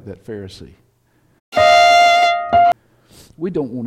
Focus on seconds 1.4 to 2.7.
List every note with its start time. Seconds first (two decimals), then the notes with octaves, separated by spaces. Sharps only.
1.57 D#5 F5
2.53 F5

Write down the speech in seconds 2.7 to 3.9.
We don't want